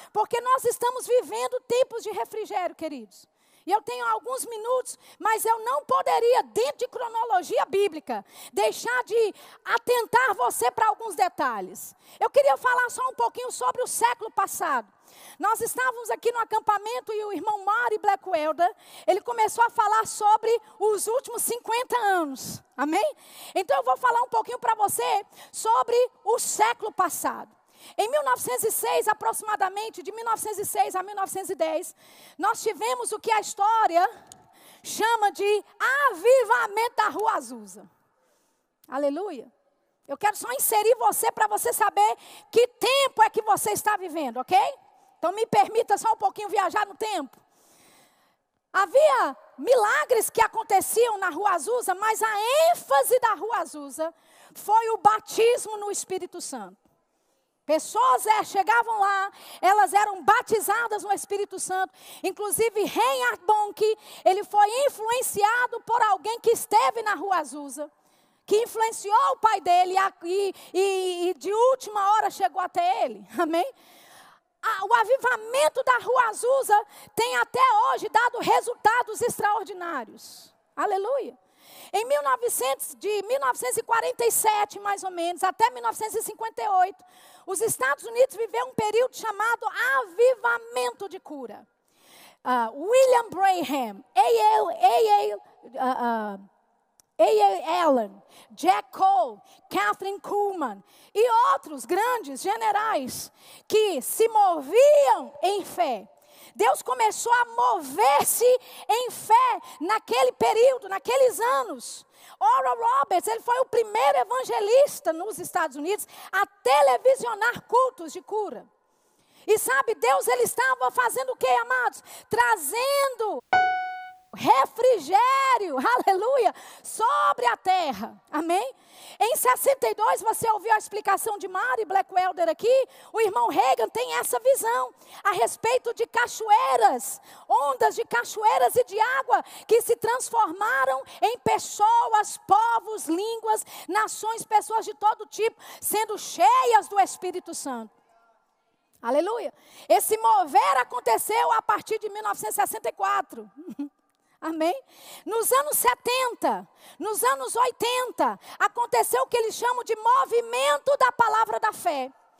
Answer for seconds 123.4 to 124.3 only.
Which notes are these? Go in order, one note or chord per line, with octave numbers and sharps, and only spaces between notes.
F#5